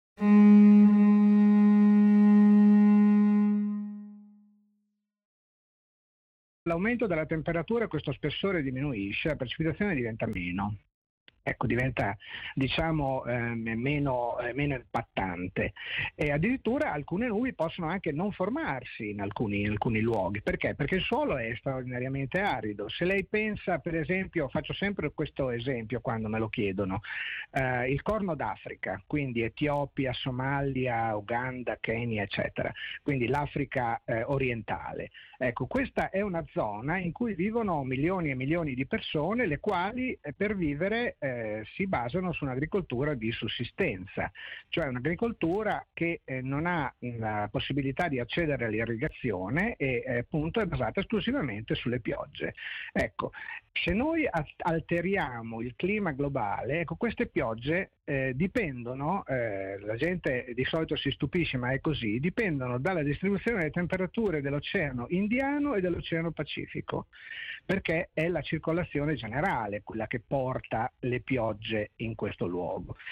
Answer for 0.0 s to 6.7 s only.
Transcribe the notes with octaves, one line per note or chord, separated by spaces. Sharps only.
G#3
G#3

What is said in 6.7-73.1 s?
l'aumento della temperatura questo spessore diminuisce, la precipitazione diventa meno ecco, diventa diciamo, eh, meno, eh, meno, impattante. E addirittura alcune nubi possono anche non formarsi in alcuni, in alcuni, luoghi. Perché? Perché il suolo è straordinariamente arido. Se lei pensa, per esempio, faccio sempre questo esempio quando me lo chiedono, eh, il corno d'Africa, quindi Etiopia, Somalia, Uganda, Kenya, eccetera, quindi l'Africa eh, orientale. Ecco, questa è una zona in cui vivono milioni e milioni di persone, le quali eh, per vivere si basano su un'agricoltura di sussistenza, cioè un'agricoltura che eh, non ha la possibilità di accedere all'irrigazione e eh, appunto è basata esclusivamente sulle piogge. Ecco, se noi alteriamo il clima globale, ecco, queste piogge eh, dipendono, eh, la gente di solito si stupisce ma è così, dipendono dalla distribuzione delle temperature dell'Oceano Indiano e dell'Oceano Pacifico, perché è la circolazione generale quella che porta le piogge in questo luogo.